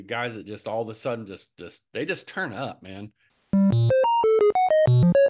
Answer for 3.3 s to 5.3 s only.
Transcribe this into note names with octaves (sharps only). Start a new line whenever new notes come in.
G3
A#2
C5
A#5
A4
G#4
F#5
D#5
B2
F3
C#5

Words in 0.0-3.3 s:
guys that just all of a sudden just just they just turn up, man.